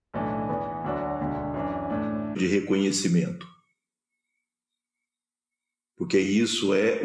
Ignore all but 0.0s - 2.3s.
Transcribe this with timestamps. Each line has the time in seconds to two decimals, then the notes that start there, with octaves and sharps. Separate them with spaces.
0.14 B1 A2 E3 A3 D4
0.49 E2 E3 B3
0.84 D2 D3 F#3 D4 F#4
1.20 E1 D2 D3
1.54 F#2 E3 D4
1.90 A2 A3 D4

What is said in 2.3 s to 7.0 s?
de reconhecimento. Porque isso é